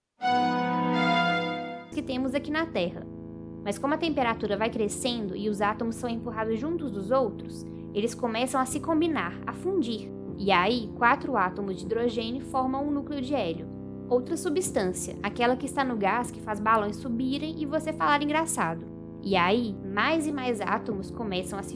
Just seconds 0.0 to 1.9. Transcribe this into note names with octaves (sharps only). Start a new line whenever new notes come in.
G#2 F3 B3 D#4 F#5
F5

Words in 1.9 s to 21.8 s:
que temos aqui na Terra. Mas como a temperatura vai crescendo e os átomos são empurrados juntos dos outros, eles começam a se combinar, a fundir, e aí quatro átomos de hidrogênio formam um núcleo de hélio. Outra substância, aquela que está no gás que faz balões subirem e você falar engraçado. E aí, mais e mais átomos começam a se